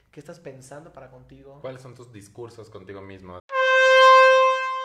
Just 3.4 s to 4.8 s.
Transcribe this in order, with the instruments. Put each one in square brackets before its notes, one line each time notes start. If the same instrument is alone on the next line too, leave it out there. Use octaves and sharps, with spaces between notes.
[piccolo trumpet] C5